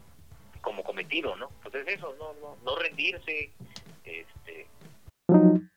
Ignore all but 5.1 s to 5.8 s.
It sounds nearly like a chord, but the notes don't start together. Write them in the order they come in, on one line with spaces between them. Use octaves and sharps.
F3 F#3 D#4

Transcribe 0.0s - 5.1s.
como cometido, ¿no? Pues es eso, no, no, no rendirse, este,